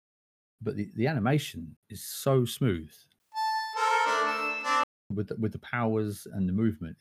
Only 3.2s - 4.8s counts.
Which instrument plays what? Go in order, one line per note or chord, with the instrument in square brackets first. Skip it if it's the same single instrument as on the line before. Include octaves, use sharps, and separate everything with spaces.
[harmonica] A5
A4 A#4 C5
A3 D4
E6
C4 D4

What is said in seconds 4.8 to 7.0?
with the, with the powers and the movement.